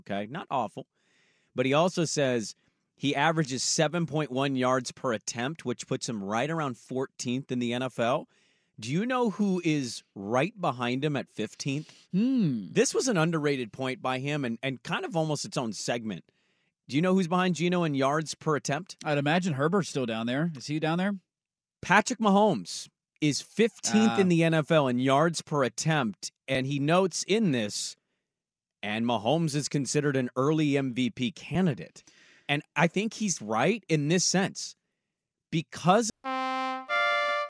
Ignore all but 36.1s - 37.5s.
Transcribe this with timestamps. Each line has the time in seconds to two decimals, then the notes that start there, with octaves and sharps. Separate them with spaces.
36.25 C4
36.90 D5 F5